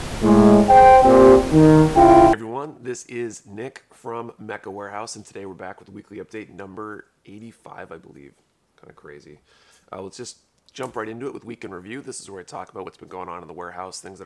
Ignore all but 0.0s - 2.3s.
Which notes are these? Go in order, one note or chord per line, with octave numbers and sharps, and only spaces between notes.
A2 G#3
G#4 C5 G5
A#2 C4 G4
D#3
C#3 E4 F4 G5